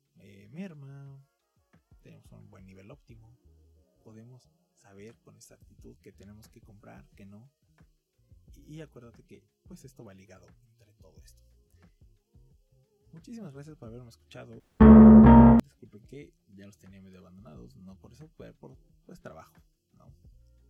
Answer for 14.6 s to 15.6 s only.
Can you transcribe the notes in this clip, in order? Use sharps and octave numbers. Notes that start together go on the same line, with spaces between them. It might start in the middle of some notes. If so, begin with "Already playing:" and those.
C#2 A3
C2 A#3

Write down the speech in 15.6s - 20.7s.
Disculpen que ya los tenía medio abandonados, no por eso, por pues trabajo, ¿no?